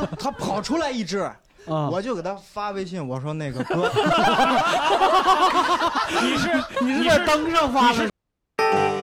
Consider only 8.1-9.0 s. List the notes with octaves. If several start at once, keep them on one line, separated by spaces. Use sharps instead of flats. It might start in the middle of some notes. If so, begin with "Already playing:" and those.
G4 A4 D#5
G2 D3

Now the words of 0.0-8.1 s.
他跑出来一只，啊，我就给他发微信，我说那个哥你是你是在灯上发你的是吗？